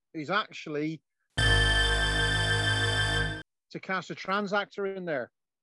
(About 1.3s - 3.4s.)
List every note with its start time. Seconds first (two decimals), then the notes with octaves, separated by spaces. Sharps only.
1.37 G#1 G6 A6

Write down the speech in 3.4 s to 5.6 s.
to cast a trans actor in there.